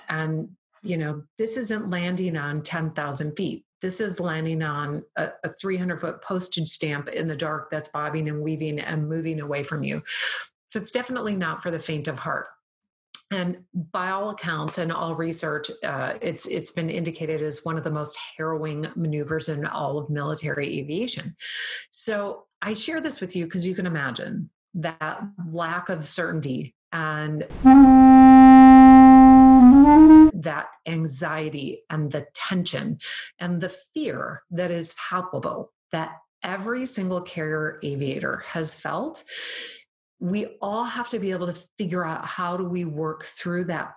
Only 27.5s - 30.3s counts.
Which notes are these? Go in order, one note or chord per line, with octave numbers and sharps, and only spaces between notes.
C4
C#4
C4
B3
C#4
D4
D#4
D#4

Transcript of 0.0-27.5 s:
And you know this isn't landing on 10,000 feet. This is landing on a, a 300 foot postage stamp in the dark that's bobbing and weaving and moving away from you. So it's definitely not for the faint of heart and by all accounts and all research, uh, it's it's been indicated as one of the most harrowing maneuvers in all of military aviation. So I share this with you because you can imagine that lack of certainty and